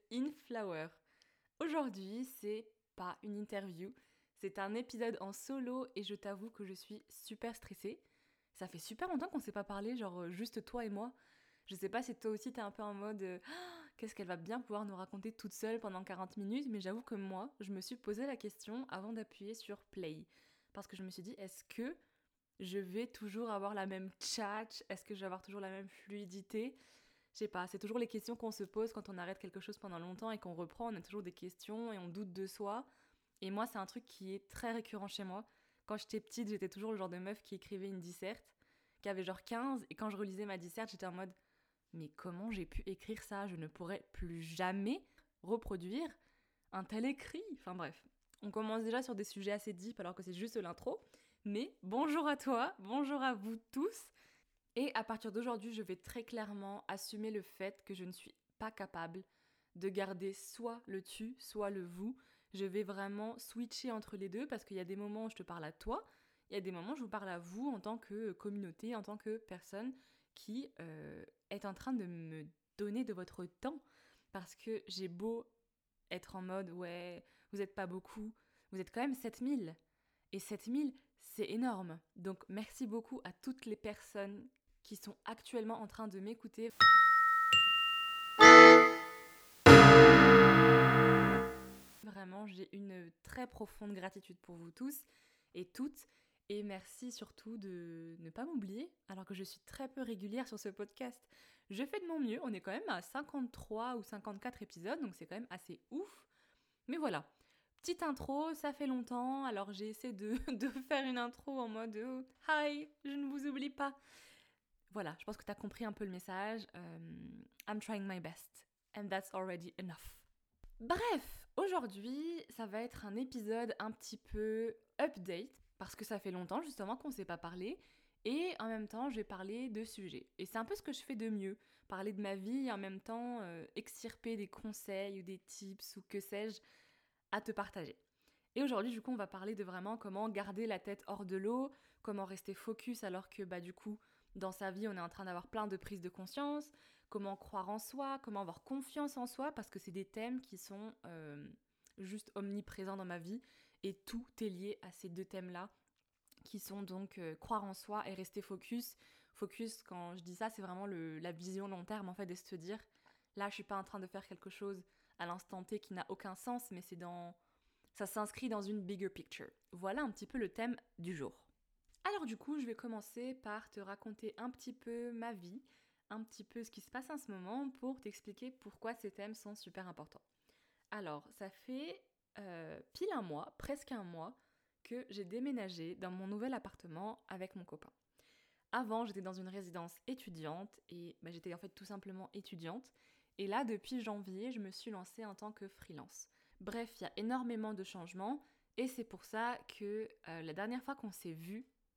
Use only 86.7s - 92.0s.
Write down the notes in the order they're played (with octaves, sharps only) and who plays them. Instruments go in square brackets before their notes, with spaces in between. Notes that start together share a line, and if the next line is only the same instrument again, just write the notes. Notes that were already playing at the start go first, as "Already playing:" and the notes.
[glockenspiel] E6 A#6
F7
[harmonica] E3 B3 A4 [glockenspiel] D#6 B6 C7
[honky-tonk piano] C2 C#3